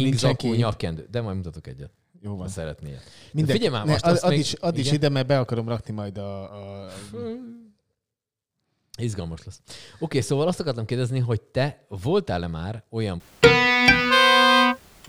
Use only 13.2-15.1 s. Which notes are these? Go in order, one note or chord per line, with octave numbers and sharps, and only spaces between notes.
B3 A#4
G5
C5